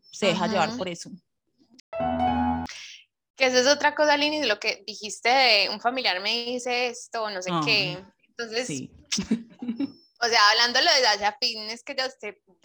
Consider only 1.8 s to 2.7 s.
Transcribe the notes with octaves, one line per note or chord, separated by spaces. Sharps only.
E5
E2 F#5
F#5
E2 G#5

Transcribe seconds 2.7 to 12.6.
Que esa es otra cosa, Lini, lo que dijiste de un familiar me dice esto, no sé qué. Entonces, sí. O sea, hablando de Dasha Fitness, que ya usted,